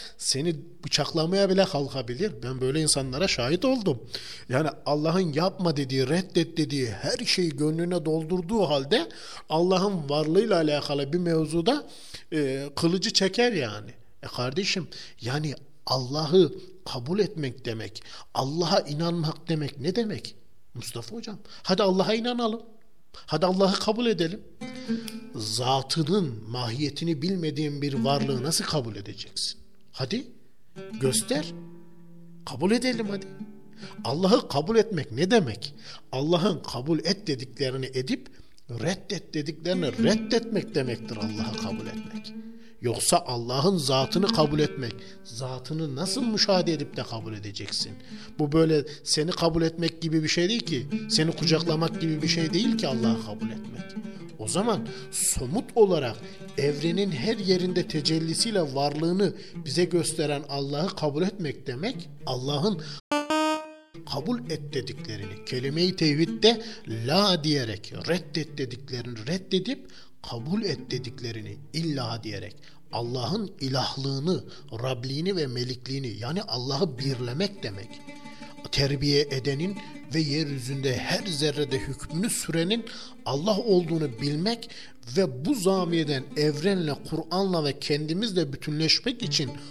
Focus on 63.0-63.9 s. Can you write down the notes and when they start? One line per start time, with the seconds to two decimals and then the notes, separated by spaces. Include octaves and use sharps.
63.11 D4
63.30 D#4